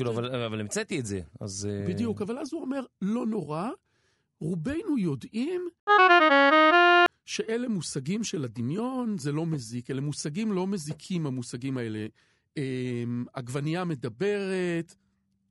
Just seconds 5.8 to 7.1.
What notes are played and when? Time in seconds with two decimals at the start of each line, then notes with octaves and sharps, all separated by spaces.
5.88 G#4
5.98 F#4
6.09 F4
6.20 D#4
6.30 C#4
6.51 D#4
6.72 F4